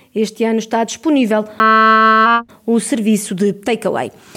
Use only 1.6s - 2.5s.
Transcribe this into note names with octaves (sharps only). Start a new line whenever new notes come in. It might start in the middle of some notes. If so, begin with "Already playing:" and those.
Already playing: A3
A#3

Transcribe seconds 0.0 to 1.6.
Este ano está disponível